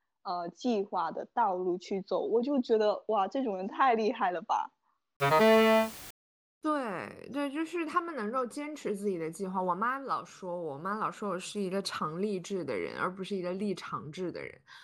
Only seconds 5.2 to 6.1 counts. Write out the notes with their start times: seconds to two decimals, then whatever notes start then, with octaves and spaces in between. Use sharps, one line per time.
5.22 C#3
5.31 D#3
5.40 A3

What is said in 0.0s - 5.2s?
呃，计划的道路去走，我就觉得哇，这种人太厉害了吧！